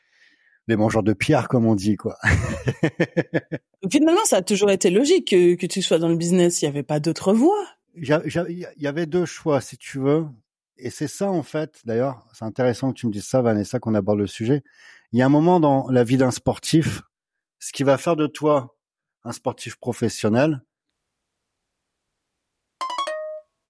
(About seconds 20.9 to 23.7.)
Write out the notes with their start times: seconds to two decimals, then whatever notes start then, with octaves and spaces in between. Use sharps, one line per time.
22.81 C6
22.90 B5
22.98 C#6
23.07 D#5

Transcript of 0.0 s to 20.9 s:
Les mangeurs de pierre, comme on dit, quoi. Finalement, ça a toujours été logique que, que tu sois dans le business. Il n'y avait pas d'autre voie. Il y avait deux choix, si tu veux et c'est ça en fait, d'ailleurs, c'est intéressant que tu me dises ça, Vanessa, qu'on aborde le sujet. Il y a un moment dans la vie d'un sportif, ce qui va faire de toi un sportif professionnel,